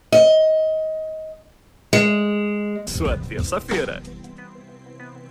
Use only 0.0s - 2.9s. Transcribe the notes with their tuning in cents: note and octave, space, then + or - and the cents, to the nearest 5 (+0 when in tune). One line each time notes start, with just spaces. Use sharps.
D#5 +20
G#3 -5